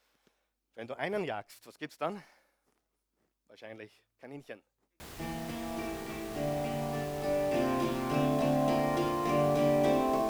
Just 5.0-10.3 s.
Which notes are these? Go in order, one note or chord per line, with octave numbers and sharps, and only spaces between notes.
E3 A#3 E4
E3 A#3 E4
A3 E4 G4 A#4
A3 E4 G4 A#4
D3 G3 A#3
D3 G3 A#3
G3 D4 A4
G3 D4 A4
C3 F3 A#3 F4
C3 F3 A#3 F4
D3 A3 C4
D3 A3 C4
A#3 F4 A#4
A#3 F4 A#4
D3 G3 A#3
D3 G3 A#3
A3 C4 E4 G4
A3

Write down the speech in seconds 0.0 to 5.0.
Wenn du einen jagst, was gibt es dann? Wahrscheinlich Kaninchen,